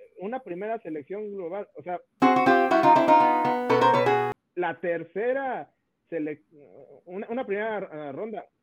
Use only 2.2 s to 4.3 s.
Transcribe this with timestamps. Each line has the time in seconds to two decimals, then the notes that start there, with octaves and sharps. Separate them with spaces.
2.22 C4 F#4 G#4
2.36 F#4
2.46 C4 F4 G4
2.71 G3 E4 F#4
2.83 D#4 F4
2.95 C4 D4 E4
3.08 D#4 F4
3.20 B3
3.45 B3
3.69 B2 A4 B4
3.81 A#4 C5
3.93 B2 B4 C#5
4.06 F#4 G#4